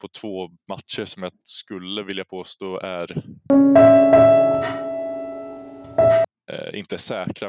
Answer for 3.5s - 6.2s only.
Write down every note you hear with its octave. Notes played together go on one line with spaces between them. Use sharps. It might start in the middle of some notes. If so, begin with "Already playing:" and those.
Already playing: C#4
E5
E5
E5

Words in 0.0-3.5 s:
på två matcher som jag skulle vilja påstå är